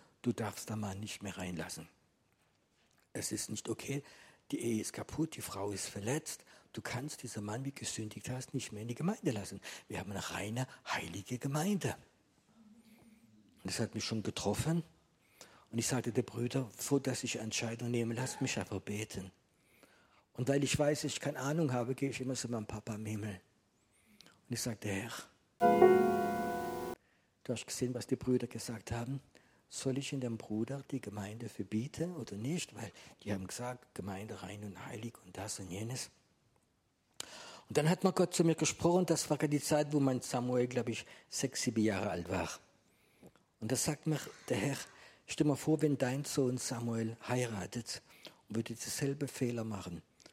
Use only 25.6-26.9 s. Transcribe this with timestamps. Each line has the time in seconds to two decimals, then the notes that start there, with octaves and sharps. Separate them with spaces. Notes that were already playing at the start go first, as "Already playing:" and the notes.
Already playing: F3 G#3 B4 F5
25.82 F#4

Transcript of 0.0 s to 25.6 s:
du darfst da mal nicht mehr reinlassen. Es ist nicht okay, die Ehe ist kaputt, die Frau ist verletzt. Du kannst diesen Mann, wie gesündigt hast, nicht mehr in die Gemeinde lassen. Wir haben eine reine, heilige Gemeinde. Und das hat mich schon getroffen. Und ich sagte der Brüder, vor dass ich Entscheidung nehme, lasst mich einfach beten. Und weil ich weiß, ich keine Ahnung habe, gehe ich immer zu meinem Papa im Himmel. Und ich sagte, Herr,